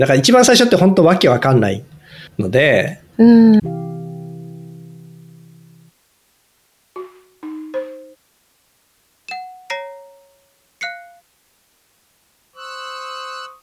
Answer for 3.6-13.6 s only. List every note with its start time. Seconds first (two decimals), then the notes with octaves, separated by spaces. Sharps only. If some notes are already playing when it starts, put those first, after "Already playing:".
3.62 C3 E3 G4 F5
6.96 F#4
7.43 D#4
7.74 C5
9.29 F#5 E7
9.70 C#5 A#5 A#6 C7 D7
10.81 F5 F#6 C7 C#7
12.56 C5 C#6 D#6 E6 F#6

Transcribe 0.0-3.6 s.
だから一番最初って本当わけわかんないので、うん。